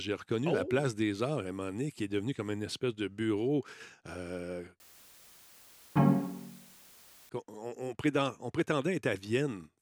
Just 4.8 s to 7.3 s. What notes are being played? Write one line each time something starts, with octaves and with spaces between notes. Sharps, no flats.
D3 F#3 G3 A#3 C#4